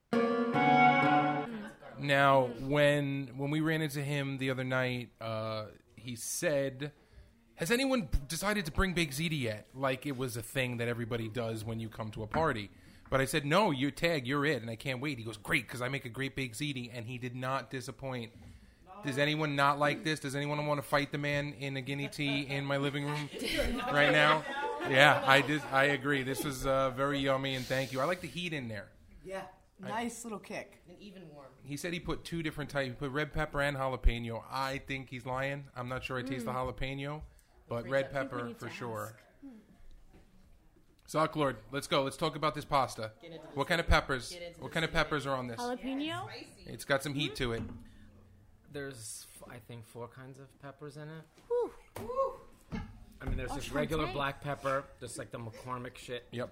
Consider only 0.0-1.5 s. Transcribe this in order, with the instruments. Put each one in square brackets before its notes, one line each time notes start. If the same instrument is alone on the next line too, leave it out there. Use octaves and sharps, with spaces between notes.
[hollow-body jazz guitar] A#3 B3 C#5
[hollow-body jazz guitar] D3 B3 [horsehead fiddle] C#4 F#5
[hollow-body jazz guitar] D3 D4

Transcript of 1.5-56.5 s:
Now, when when we ran into him the other night, uh, he said, "Has anyone decided to bring Big Ziti yet?" Like it was a thing that everybody does when you come to a party. But I said, "No, you tag, you're it," and I can't wait. He goes, "Great, because I make a great Big Ziti," and he did not disappoint. Does anyone not like this? Does anyone want to fight the man in a guinea tee in my living room right now? Yeah, I did. I agree. This is uh, very yummy, and thank you. I like the heat in there. Yeah. Nice little kick. And even warm. He said he put two different types. He put red pepper and jalapeno. I think he's lying. I'm not sure I taste the jalapeno, but red pepper for sure. Hmm. Sucklord, let's go. Let's talk about this pasta. What kind of peppers? What kind of peppers are on this? Jalapeno? It's got some heat to it. There's, I think, four kinds of peppers in it. I mean, there's this regular black pepper, just like the McCormick shit you Yep.